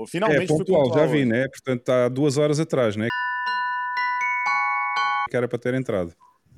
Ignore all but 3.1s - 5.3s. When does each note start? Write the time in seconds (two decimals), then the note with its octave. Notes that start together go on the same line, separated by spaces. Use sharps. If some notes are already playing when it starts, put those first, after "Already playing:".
Already playing: B5 F#6 A6
3.46 B5 F#6
3.97 B5 F#6 B6
4.21 C#7
4.46 G#5 C#6 F#6 C#7
4.96 G#5 C#6 F#6